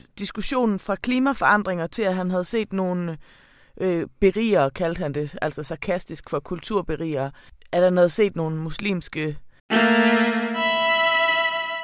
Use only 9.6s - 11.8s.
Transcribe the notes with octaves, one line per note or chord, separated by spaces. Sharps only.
A3 A#3
E5 B5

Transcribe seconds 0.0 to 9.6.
diskussionen fra klimaforandringer til, at han havde set nogle øh, berigere, kaldte han det, altså sarkastisk for kulturberigere, at han havde set nogle muslimske